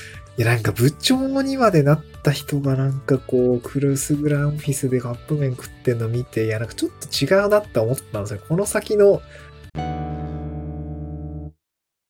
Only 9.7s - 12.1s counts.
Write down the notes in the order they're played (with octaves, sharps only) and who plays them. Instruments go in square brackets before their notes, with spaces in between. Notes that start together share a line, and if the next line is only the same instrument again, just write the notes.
[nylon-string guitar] D#2 D3 B4 F#5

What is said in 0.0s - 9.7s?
いや、なんか部長にまでなった人がなんかこう、クルースグランオフィスでカップ麺食ってんの見て、いや、なんかちょっと違うなって思ったんですよ。この先の、